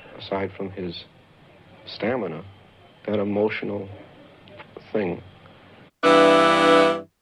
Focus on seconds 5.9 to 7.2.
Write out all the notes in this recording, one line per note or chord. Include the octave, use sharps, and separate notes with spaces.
G2 E3 B3 D4 E5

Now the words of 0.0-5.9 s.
aside from his stamina, that emotional thing